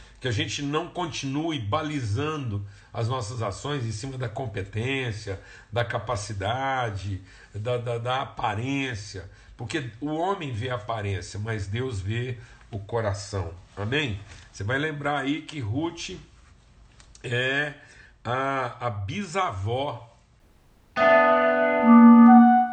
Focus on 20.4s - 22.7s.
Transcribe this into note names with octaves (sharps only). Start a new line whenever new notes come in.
B3 D4 E5
A#3 D6
F#5